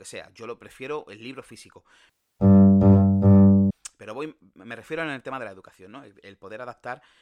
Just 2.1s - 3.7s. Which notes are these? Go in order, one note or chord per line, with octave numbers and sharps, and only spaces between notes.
G2
G2
G2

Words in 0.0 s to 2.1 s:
que sea. Yo lo prefiero el libro físico.